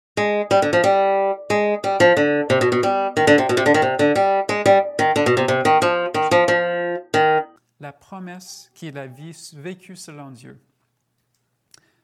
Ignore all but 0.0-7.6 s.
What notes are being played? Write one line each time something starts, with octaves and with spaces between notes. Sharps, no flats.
G#3
G3
D3
F3
G3
G#3
G3
F3
D3
C3
B2
B2
G3
D#3
D3
C3
B2
C3
D3
D#3
C3
D3
G3
G#3
G3
D#3
D3
B2
C3
C3
D#3
F3
D#3
F3
F3
D#3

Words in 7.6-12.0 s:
la promesse qui est la vie vécue selon Dieu.